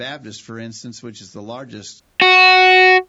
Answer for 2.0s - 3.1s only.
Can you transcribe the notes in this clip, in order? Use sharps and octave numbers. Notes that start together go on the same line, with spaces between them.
F#4